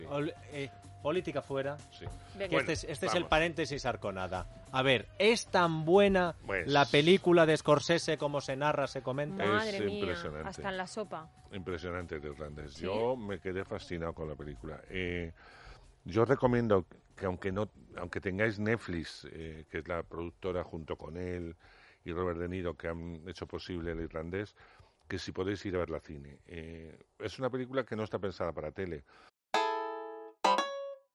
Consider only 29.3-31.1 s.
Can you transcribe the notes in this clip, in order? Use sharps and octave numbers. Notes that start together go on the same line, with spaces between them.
E4 G#4 A4
F3 G3 B5
C#5